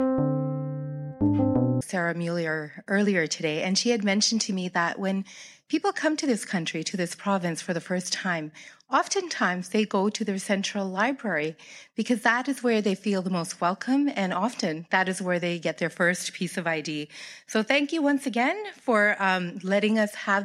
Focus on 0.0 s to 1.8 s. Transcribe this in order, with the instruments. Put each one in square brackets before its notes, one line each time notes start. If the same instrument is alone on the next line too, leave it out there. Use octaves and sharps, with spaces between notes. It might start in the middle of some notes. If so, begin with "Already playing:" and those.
Already playing: [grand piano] C4
[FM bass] D3
[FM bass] G#2 [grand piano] D4
[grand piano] C4
[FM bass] B2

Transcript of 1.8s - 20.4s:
Sarah Meilleur, earlier today, and she had mentioned to me that when people come to this country, to this province for the first time, oftentimes they go to their central library because that is where they feel the most welcome and often that is where they get their first piece of ID. So thank you once again for um, letting us have